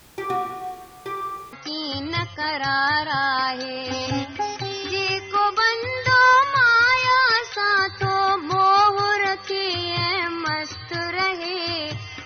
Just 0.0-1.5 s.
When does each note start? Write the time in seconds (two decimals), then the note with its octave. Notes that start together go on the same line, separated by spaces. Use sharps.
0.18 G4
0.30 F#4
1.06 G4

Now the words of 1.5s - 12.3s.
की न करार आहे। जेको बंदो माया सां थो मोह रखे ऐं मस्त रहे